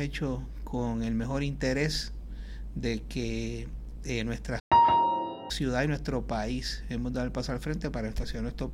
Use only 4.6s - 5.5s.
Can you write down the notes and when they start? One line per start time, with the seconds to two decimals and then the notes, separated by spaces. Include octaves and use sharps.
4.72 A#5
4.88 A#5